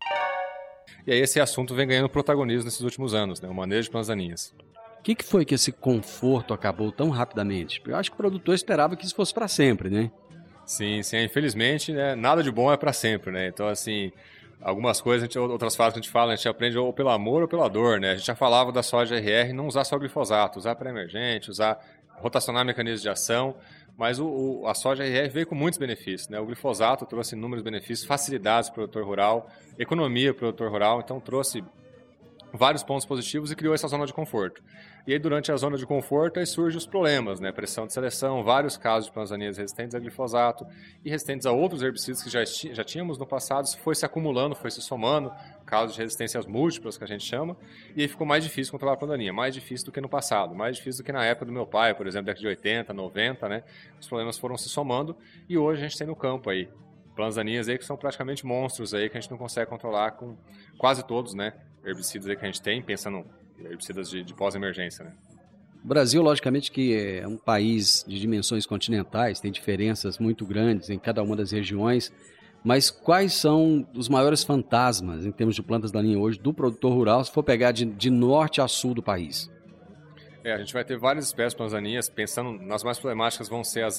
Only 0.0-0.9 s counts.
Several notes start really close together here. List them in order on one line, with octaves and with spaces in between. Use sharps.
A#5 G5 D5 F#5 C#5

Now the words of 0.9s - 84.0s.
E aí esse assunto vem ganhando protagonismo nesses últimos anos, né, o manejo de plantas daninhas. O que, que foi que esse conforto acabou tão rapidamente? Eu acho que o produtor esperava que isso fosse para sempre, né? Sim, sim. Infelizmente, né, nada de bom é para sempre, né? Então, assim, algumas coisas, gente, outras frases que a gente fala, a gente aprende ou pelo amor ou pela dor, né? A gente já falava da soja RR não usar só glifosato, usar pré-emergente, usar rotacionar mecanismos de ação, mas o, o, a soja RR veio com muitos benefícios, né? O glifosato trouxe inúmeros benefícios, facilidades para o produtor rural, economia para o produtor rural, então trouxe vários pontos positivos e criou essa zona de conforto. E aí, durante a zona de conforto, aí surgem os problemas, né? Pressão de seleção, vários casos de plantas resistentes a glifosato e resistentes a outros herbicidas que já, já tínhamos no passado, isso foi se acumulando, foi se somando, casos de resistências múltiplas, que a gente chama, e aí ficou mais difícil controlar a plantaninha, mais difícil do que no passado, mais difícil do que na época do meu pai, por exemplo, década de 80, 90, né? Os problemas foram se somando e hoje a gente tem no campo aí plantas daninhas aí que são praticamente monstros aí que a gente não consegue controlar com quase todos, né? Herbicidas aí que a gente tem, pensando herbicidas de, de pós-emergência, né? O Brasil, logicamente, que é um país de dimensões continentais, tem diferenças muito grandes em cada uma das regiões, mas quais são os maiores fantasmas em termos de plantas daninhas hoje do produtor rural, se for pegar de, de norte a sul do país? É, a gente vai ter várias espécies plantaninhas, pensando nas mais problemáticas vão ser as